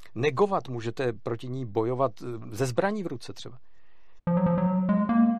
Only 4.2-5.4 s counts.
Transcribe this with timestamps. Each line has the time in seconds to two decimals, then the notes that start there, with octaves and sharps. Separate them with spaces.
4.27 F3
4.37 F#3
4.46 F3
4.58 F#3
4.89 G#3
5.09 A#3